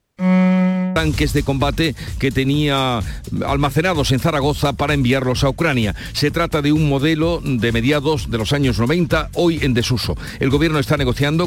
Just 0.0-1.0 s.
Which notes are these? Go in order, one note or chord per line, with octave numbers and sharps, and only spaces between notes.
F#3